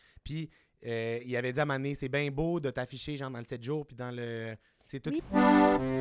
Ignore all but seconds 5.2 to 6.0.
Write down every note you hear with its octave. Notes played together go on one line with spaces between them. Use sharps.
G3 B3 D4
C3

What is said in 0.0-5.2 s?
Puis, euh, il avait dit à Mané, c'est bien beau de t'afficher, genre, dans le 7 jours, puis dans le. Tu sais, toutes Oui.